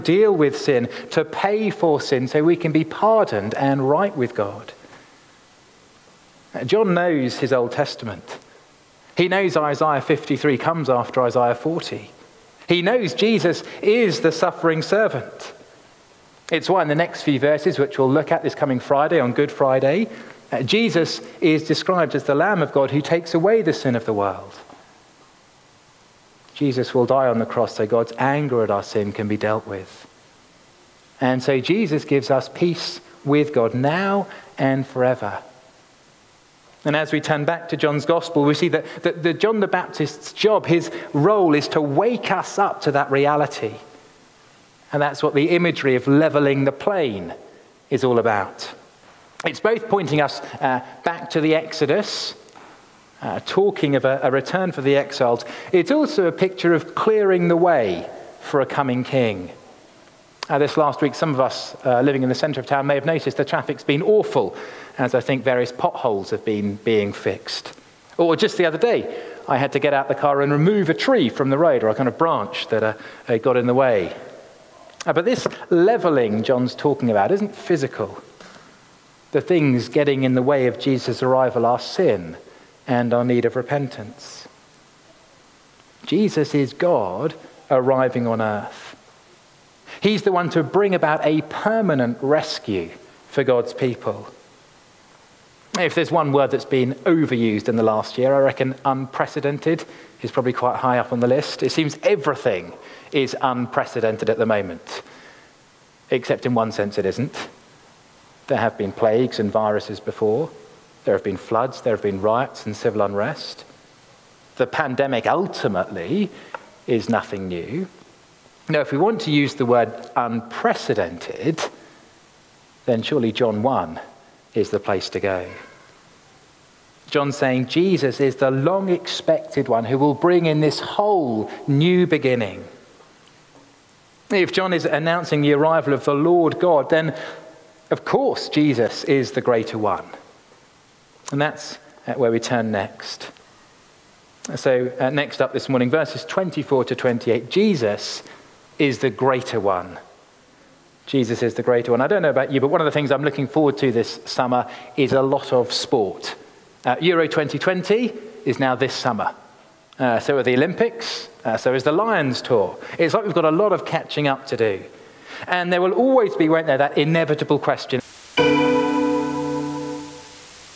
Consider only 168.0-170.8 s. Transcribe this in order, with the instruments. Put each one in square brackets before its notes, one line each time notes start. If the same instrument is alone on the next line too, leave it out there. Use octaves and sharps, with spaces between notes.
[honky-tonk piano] F2 D3 B4 D7 F#7